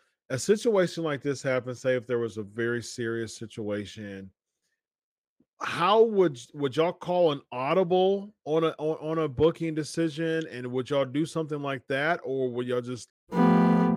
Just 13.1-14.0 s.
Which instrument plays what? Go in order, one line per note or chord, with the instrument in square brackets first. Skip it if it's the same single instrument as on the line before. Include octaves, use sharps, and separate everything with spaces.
[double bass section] F3 A3 [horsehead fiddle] B3 G4